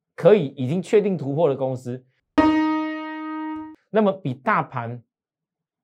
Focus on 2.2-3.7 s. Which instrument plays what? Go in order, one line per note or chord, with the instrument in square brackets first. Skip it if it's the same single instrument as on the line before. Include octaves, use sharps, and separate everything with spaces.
[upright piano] D#4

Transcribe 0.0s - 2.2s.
可以已经确定突破的公司，